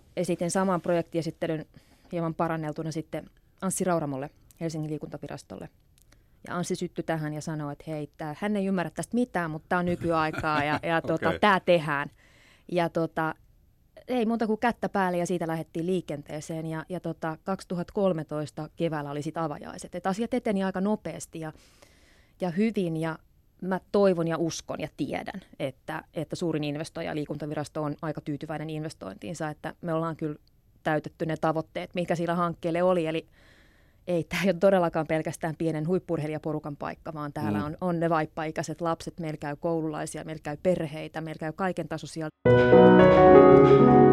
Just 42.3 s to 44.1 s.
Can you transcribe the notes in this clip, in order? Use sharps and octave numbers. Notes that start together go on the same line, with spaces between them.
B2 B4
F#3 B3 D#4 B4
D#3 C#5
F#4
G#3 C#4
G#4
C#3 G#4
G#4
G#3 B3 D#4
F#4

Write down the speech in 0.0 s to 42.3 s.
esitin saman projektiesittelyn hieman paranneltuna sitten Anssi Rauramolle, Helsingin liikuntavirastolle. Ja Anssi syttyi tähän ja sanoi, että hei, tää, hän ei ymmärrä tästä mitään, mutta tämä on nykyaikaa ja, ja tota, okay. tämä tehdään. Ja tota, ei muuta kuin kättä päälle ja siitä lähdettiin liikenteeseen. Ja, ja tota, 2013 keväällä oli sitten avajaiset. Et asiat eteni aika nopeasti ja, ja hyvin ja mä toivon ja uskon ja tiedän, että, että suurin investoija liikuntavirasto on aika tyytyväinen investointiinsa, että me ollaan kyllä täytetty ne tavoitteet, mikä sillä hankkeelle oli. Eli ei tämä ei ole todellakaan pelkästään pienen huippurheilijaporukan paikka, vaan täällä mm. on, on ne vaippaikäiset lapset, meillä käy koululaisia, meillä käy perheitä, meillä käy kaiken tasoisia